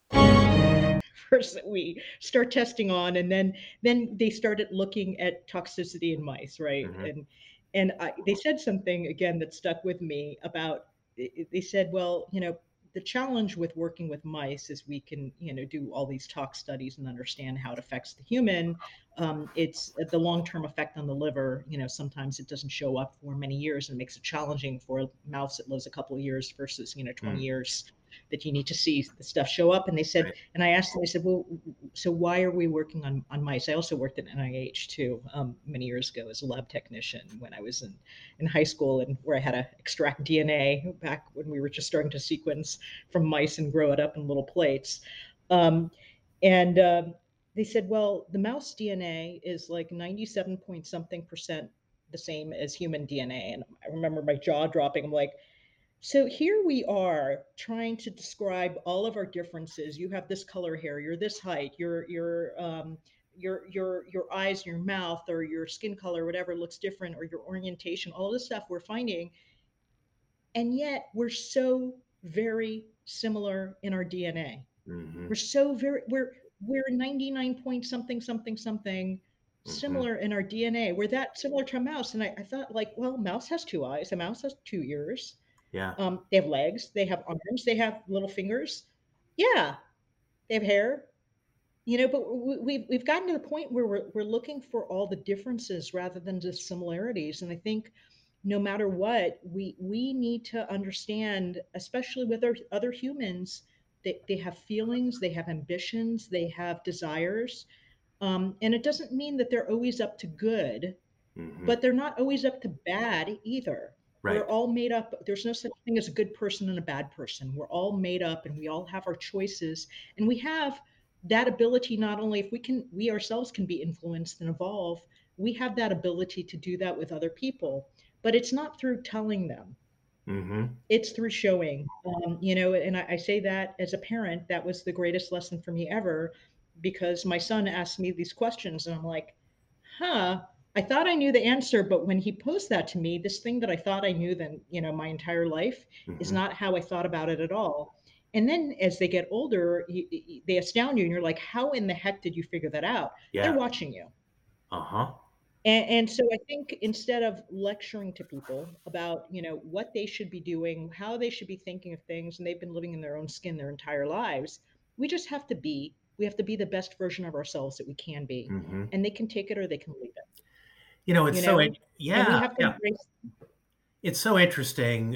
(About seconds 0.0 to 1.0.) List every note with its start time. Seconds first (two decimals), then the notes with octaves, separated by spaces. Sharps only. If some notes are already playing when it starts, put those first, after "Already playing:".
0.13 G1 C#2 B2 G#3 C#4 C#6
0.47 C2 D#3 D#5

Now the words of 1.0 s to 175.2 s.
first that we start testing on, and then then they started looking at toxicity in mice, right? Mm-hmm. And and I, they said something again that stuck with me about. They said, well, you know, the challenge with working with mice is we can you know do all these tox studies and understand how it affects the human um, it's the long-term effect on the liver you know sometimes it doesn't show up for many years and makes it challenging for a mouse that lives a couple of years versus you know 20 mm. years that you need to see the stuff show up. And they said, right. and I asked them, I said, well, so why are we working on, on mice? I also worked at NIH too um, many years ago as a lab technician when I was in, in high school and where I had to extract DNA back when we were just starting to sequence from mice and grow it up in little plates. Um, and uh, they said, well, the mouse DNA is like 97 point something percent the same as human DNA. And I remember my jaw dropping. I'm like, so here we are trying to describe all of our differences. You have this color hair, you're this height, your your um, your your your eyes, your mouth, or your skin color, whatever looks different, or your orientation. All this stuff we're finding, and yet we're so very similar in our DNA. Mm-hmm. We're so very we're we're 99 point something something something mm-hmm. similar in our DNA. We're that similar to a mouse. And I, I thought like, well, mouse has two eyes, a mouse has two ears yeah. Um, they have legs, they have arms, they have little fingers. Yeah. They have hair. You know, but we've we've gotten to the point where we're we're looking for all the differences rather than just similarities. And I think no matter what, we we need to understand, especially with our other humans, that they have feelings, they have ambitions, they have desires. Um, and it doesn't mean that they're always up to good, mm-hmm. but they're not always up to bad either. Right. We're all made up. There's no such thing as a good person and a bad person. We're all made up and we all have our choices. And we have that ability not only if we can, we ourselves can be influenced and evolve, we have that ability to do that with other people. But it's not through telling them. Mm-hmm. It's through showing, um, you know, and I, I say that as a parent, that was the greatest lesson for me ever because my son asked me these questions and I'm like, huh, I thought I knew the answer, but when he posed that to me, this thing that I thought I knew then, you know, my entire life mm-hmm. is not how I thought about it at all. And then as they get older, you, they astound you, and you're like, "How in the heck did you figure that out?" Yeah. They're watching you. Uh huh. And, and, so I think instead of lecturing to people about, you know, what they should be doing, how they should be thinking of things, and they've been living in their own skin their entire lives, we just have to be. We have to be the best version of ourselves that we can be, mm-hmm. and they can take it or they can leave it. You know, it's you know? so yeah, yeah. It's so interesting.